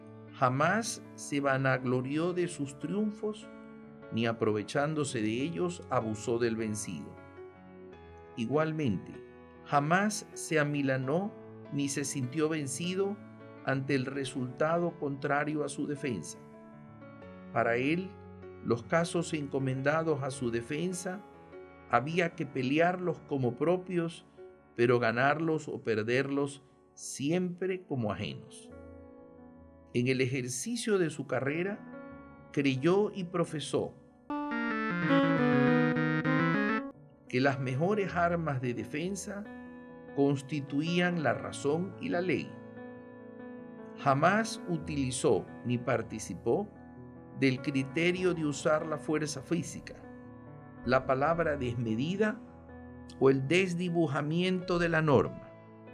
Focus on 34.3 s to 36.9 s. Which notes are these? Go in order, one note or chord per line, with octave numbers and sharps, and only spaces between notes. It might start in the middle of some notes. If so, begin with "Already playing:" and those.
Already playing: D4
A#3
A3
F3
D#3
E3 C#4
E3
D3 B3
C#3
D#3
D#3
D#3 C4
E3
G#3 C#4
A3